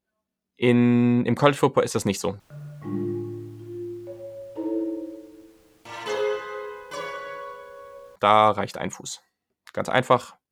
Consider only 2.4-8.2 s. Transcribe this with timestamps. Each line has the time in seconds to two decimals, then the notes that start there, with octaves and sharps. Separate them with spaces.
2.50 D3
2.82 A2 G3 G#3 D4 F4
3.59 F4
4.07 C#5
4.56 D#4 E4 A4 C5 C#5 A#5
5.85 A2
6.06 G#4 B4 C5
6.91 B4 C#5